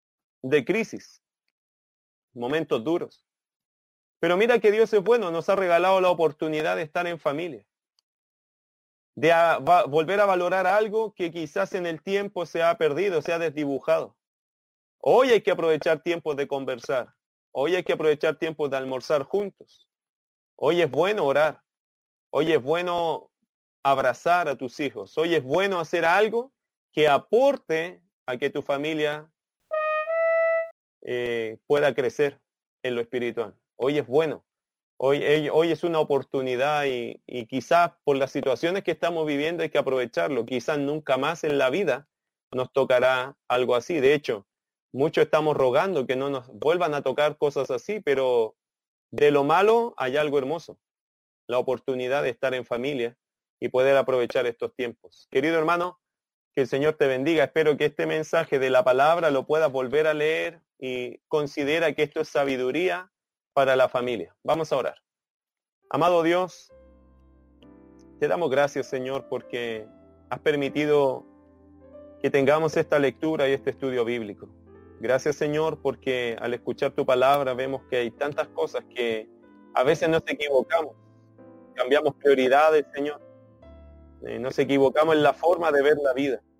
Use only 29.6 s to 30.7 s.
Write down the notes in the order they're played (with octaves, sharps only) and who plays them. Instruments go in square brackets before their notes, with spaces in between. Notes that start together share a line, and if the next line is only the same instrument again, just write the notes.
[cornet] D#5
E5